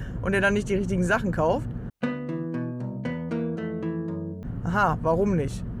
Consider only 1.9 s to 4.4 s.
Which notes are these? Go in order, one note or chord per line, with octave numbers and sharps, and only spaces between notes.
D2 B3
E3
B2
C2
E2 B3
E3 A#3
F2 A3
E3
F#2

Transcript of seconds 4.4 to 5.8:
aha, warum nicht?